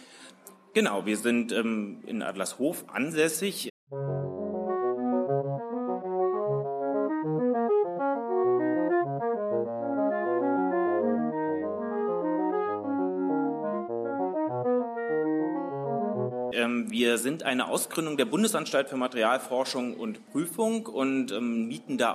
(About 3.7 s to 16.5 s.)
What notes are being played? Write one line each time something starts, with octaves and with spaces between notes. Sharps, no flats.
C#3
F#2
F#2
G#3
F#3
F#4
B2
B3
F#3
C#3
C#3
A#3
B3
F#3
F#3
F#4
G#3
C#3
C#3
C#4
G#3
D#4
D#3
B3
A#3
G#4
F3
C#4
A#3
F#4
B2
D#4
F3
F4
C#3
A#3
G#3
A#2
A#2
C#4
G#3
F4
B2
C#4
F#3
F4
G#2
A#3
D#3
D#4
F#2
G#3
A#3
G#4
F3
D#4
F#3
G#4
G#2
C#4
F#3
C#4
D#3
A#3
G#3
F4
A#2
C#4
F#3
D#4
B2
B3
A#3
A#4
D#3
D#4
F3
C#4
C#3
A#3
G#3
B2
B2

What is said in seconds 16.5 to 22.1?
Ähm, wir sind eine Ausgründung der Bundesanstalt für Materialforschung und Prüfung und ähm, mieten da